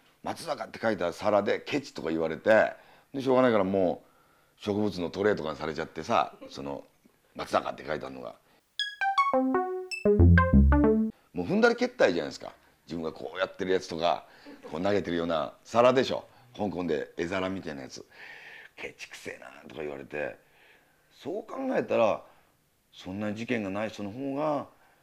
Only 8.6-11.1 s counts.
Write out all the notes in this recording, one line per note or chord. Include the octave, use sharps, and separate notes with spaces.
G#6
G5
C#6
C4
F#4
E7
G#3
F2
C5
C#2
D4
A3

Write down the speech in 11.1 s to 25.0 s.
もう踏んだり蹴ったりじゃないですか。自分がこうやってるやつとかこう投げてるような皿でしょ。香港で絵皿みたいなやつ。ケチくせえなとか言われて。そう考えたらそんな事件がない人の方が